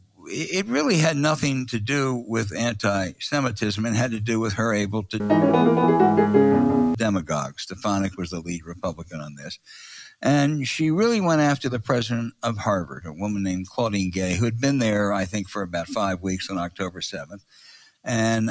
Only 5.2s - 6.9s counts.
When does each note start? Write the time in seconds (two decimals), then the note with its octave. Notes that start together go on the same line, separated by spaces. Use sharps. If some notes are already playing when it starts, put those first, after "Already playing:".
Already playing: G#2
5.30 E3 D#4
5.42 C#4
5.48 E3
5.53 B3
5.59 G#3
5.64 E3 A#3
5.77 B3
5.82 E3
5.88 G#4
6.00 G#2 F#4
6.17 G#2 G#4
6.34 C#3 G#4
6.52 E2
6.69 E2